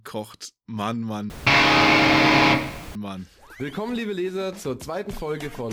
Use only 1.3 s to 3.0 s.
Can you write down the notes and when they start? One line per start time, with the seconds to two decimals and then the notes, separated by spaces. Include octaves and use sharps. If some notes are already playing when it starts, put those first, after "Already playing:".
1.47 D#2 C#3